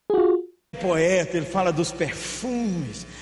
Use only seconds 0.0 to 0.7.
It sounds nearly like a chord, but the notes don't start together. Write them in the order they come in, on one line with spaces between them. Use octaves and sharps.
G#4 F#4 F4